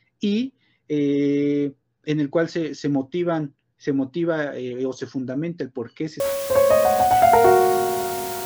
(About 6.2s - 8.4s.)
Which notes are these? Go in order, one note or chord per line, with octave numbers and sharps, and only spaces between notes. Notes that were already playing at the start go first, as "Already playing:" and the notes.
Already playing: C#5
C5
C#5
D#5
F#5
F#5
F#5
F5
A#4
F#4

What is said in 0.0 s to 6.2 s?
y eh, en el cual se, motivan, se motiva eh, o se fundamenta el por qué se